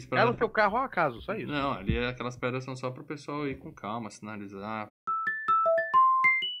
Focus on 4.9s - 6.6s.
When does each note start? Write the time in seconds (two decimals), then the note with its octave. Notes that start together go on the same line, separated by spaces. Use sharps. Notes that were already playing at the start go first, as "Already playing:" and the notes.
5.07 E6
5.27 A6
5.48 E6
5.66 E5
5.78 A6
5.94 C6
6.24 C7
6.42 F#7